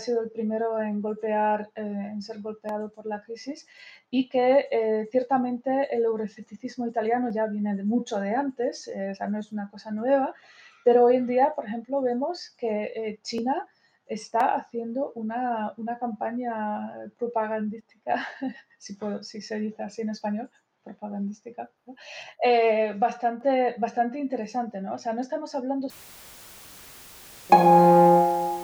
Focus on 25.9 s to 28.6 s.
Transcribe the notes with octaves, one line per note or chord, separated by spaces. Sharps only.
F3 G#5